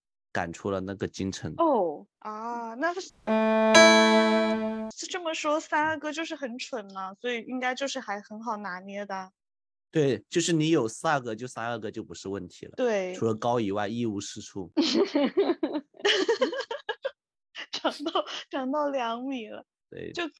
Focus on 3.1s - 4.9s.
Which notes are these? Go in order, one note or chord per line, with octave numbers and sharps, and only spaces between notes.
A3
E4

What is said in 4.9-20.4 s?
这么说三阿哥就是很蠢嘛，所以应该就是还很好拿捏的。对，就是你有四阿哥，就三阿哥就不是问题了。对，除了高以外一无是处。长到长到两米了，对，就